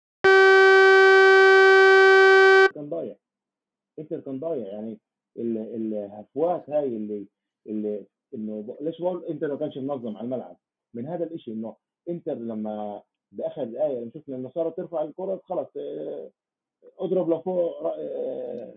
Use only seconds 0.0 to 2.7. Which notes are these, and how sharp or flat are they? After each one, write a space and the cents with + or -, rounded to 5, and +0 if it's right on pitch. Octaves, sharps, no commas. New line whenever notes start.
G4 -35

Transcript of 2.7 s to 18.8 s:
كان ضايع. إنتر كان ضايع يعني ال- الهفوات هاي اللي اللي إنه ليش بقول إنتر ما كانش منظم على الملعب؟ من هذا الإشي إنه إنتر لما بآخر دقائق لما شفنا إنه صارت ترفع الكرة خلص آه، اضرب لفوق آه،